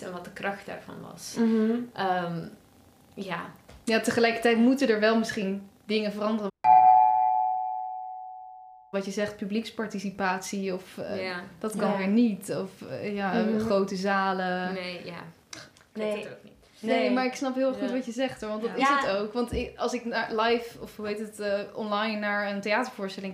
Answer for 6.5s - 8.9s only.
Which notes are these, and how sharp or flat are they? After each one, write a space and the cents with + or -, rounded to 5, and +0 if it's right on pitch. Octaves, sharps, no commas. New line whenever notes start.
F#5 +10 A5 -40